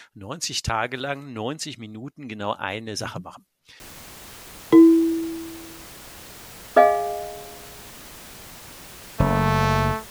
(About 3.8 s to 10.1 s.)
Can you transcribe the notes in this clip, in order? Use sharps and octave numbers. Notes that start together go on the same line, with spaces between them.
E4
G#4 D#5 F5 G#5
F#1 A3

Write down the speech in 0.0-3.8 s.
90 Tage lang, 90 Minuten genau eine Sache machen.